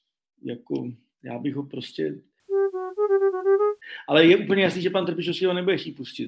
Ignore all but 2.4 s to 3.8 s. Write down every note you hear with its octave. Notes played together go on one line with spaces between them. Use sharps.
G4
F#4
G#4
G4
G4
F#4
G4
G#4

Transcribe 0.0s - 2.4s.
jako já bych ho prostě...